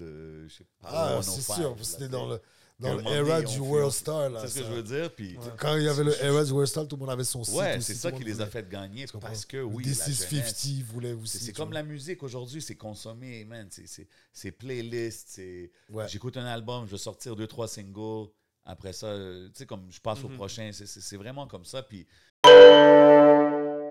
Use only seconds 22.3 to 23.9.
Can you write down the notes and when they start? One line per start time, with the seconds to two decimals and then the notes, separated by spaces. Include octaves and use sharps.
22.44 D3 B4 B5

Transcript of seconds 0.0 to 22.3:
euh, je sais pas, Ah, 105, c'est sûr, c'était dans le, dans à un le moment donné, era ils du World Star. C'est ce que je veux dire. Puis, Quand il y avait le era du World Star, tout le monde avait son site. ouais, c'est ça qui les a fait gagner. Parce que, oui, This la is jeunesse, 50 voulait aussi. C'est c'est tu comme vois. la musique aujourd'hui, c'est consommé, man. C'est- playlist. Ouais. J'écoute un album, je vais sortir deux, trois singles. Après ça, euh, tu sais, comme je passe Mhm. au prochain. C'est- vraiment comme ça. Puis